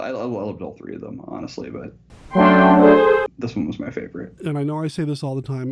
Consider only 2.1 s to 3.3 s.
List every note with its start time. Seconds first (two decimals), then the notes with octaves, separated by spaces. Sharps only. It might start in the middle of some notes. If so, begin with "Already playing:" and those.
2.35 F#3 A3 C#4 D4 G5 C6
2.80 G#4 A4 C5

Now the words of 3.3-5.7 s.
this one was my favorite. And I know I say this all the time.